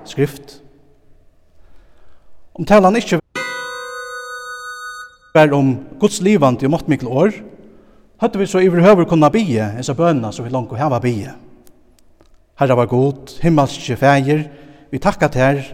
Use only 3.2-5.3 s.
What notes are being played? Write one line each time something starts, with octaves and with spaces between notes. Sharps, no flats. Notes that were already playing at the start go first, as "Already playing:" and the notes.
B4 C5 D#6 F#6